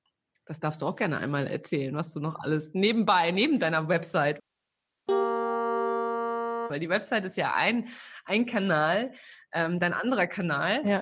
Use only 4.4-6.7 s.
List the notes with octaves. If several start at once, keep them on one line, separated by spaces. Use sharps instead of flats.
A#3 G4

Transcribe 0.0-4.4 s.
das darfst du auch gerne einmal erzählen, was du noch alles nebenbei, neben deiner Website,